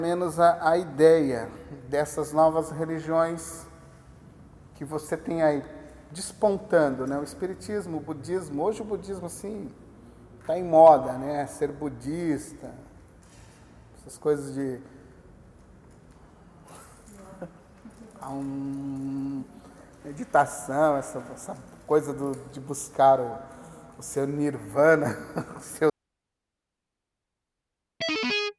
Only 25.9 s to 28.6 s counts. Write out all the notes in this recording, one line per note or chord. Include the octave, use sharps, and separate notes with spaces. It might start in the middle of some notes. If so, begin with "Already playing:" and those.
E5
D#4
A4
B3
G#4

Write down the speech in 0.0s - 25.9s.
menos a, a ideia dessas novas religiões que você tem aí despontando, né? O espiritismo, o budismo, hoje o budismo assim está em moda, né? Ser budista, essas coisas de um, meditação, essa, essa coisa do, de buscar o, o seu nirvana, o seu